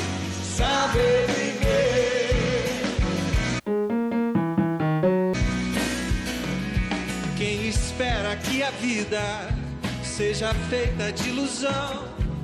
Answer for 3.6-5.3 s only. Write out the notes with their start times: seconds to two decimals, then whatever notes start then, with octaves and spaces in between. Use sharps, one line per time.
3.66 G#3
3.90 A#3
4.11 A#3
4.35 E3
4.58 E3
4.80 D#3
5.03 F#3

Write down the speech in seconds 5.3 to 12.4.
Quem espera que a vida seja feita de ilusão